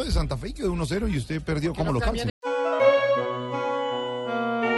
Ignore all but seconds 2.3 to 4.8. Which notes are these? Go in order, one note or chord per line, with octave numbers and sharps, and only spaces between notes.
C#4 B4
E5
D#5
B2 C#5
B2 B4
C#4
B2
A#3
B2 A#4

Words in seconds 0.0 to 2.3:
de Santa Fe y quedó 1-0 y usted perdió como local. Cambian